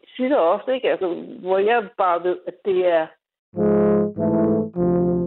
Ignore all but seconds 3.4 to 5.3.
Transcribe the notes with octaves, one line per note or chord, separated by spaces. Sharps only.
G#2 F3 G#3
G#2 E3 A3 E4
D2 C3 F3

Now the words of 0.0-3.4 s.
siger det ofte, ikke? Altså, hvor jeg bare ved, at det er,